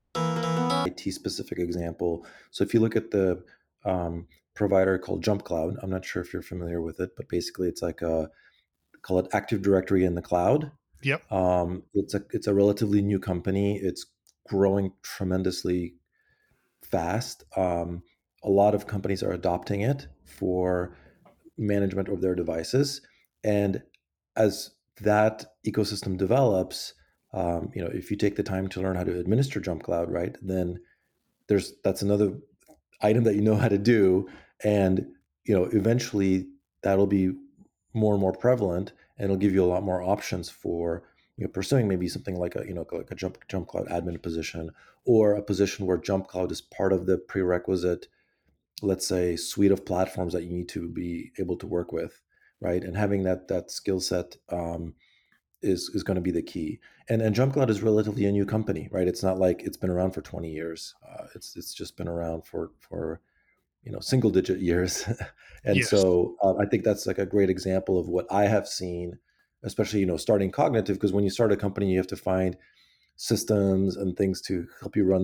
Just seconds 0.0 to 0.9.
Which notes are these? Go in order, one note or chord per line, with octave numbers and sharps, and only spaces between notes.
E3 A#3
A#3
E3
B3
C#4 E4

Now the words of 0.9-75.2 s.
IT specific example. So if you look at the um, provider called JumpCloud, I'm not sure if you're familiar with it, but basically it's like a call it Active Directory in the cloud. Yep. Um, it's a it's a relatively new company. It's growing tremendously fast. Um, a lot of companies are adopting it for management of their devices, and as that ecosystem develops, um, you know, if you take the time to learn how to administer JumpCloud, right, then there's that's another item that you know how to do, and you know, eventually that'll be more and more prevalent, and it'll give you a lot more options for you know pursuing maybe something like a you know like a jump JumpCloud admin position or a position where JumpCloud is part of the prerequisite, let's say, suite of platforms that you need to be able to work with right? And having that that skill set um, is is going to be the key. And and JumpCloud is relatively a new company, right? It's not like it's been around for 20 years. Uh, it's it's just been around for for you know single digit years, and yes. so uh, I think that's like a great example of what I have seen, especially you know starting Kognitiv because when you start a company, you have to find systems and things to help you run